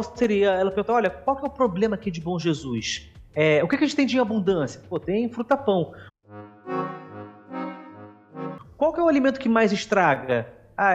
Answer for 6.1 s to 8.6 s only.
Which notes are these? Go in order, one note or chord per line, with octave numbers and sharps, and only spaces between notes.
G#2
D#3 F#3 C4 F#4
G#2
F#3 C4 D#4
G#2
D#3 F#3 C4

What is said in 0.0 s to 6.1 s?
seria ela perguntar: olha, qual que é o problema aqui de Bom Jesus? É, o que, que a gente tem de abundância? Pô, tem fruta-pão.